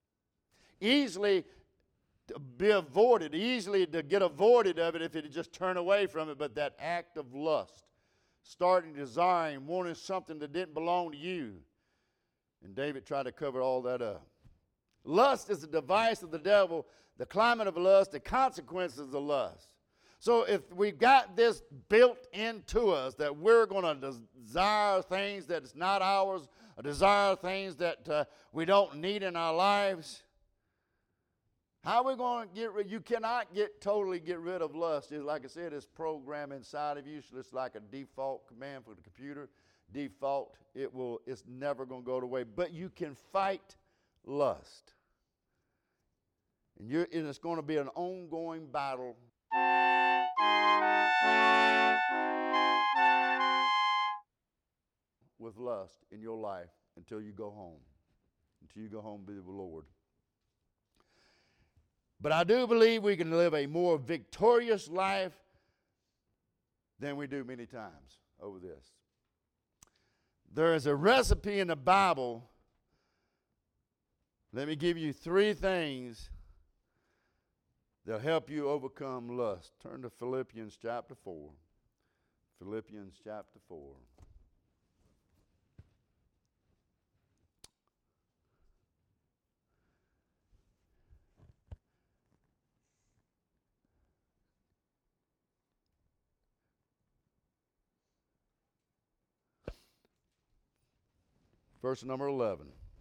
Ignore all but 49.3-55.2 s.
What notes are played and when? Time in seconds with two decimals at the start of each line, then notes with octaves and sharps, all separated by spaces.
49.52 C4 F#4 F#5 A5
50.38 G#3 D#4 F#4 G#5 C6
50.81 F#5 A5
51.23 A3 C#4 F#4
52.09 C4 D#4 F#4
52.52 G#5 C6
52.95 C4 F#4 F#5 A5
53.38 G#5 C6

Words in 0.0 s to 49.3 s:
Easily be avoided, easily to get avoided of it if it just turn away from it, but that act of lust starting desiring, wanting something that didn't belong to you. And David tried to cover all that up. Lust is a device of the devil, the climate of lust, the consequences of lust. So if we've got this built into us that we're going to desire things that's not ours, desire things that uh, we don't need in our lives, how are we going to get rid? You cannot get totally get rid of lust. It's like I said, it's programmed inside of you. So it's like a default command for the computer. Default. It will. It's never going to go away. But you can fight lust, and, you're, and it's going to be an ongoing battle